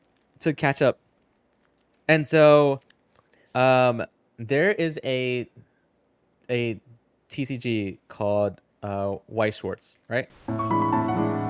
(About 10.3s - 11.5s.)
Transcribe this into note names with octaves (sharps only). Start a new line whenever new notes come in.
A2
C#6
E3 G#3 D4 B5
B5
A2 A5
F#5
E3 G#3 D4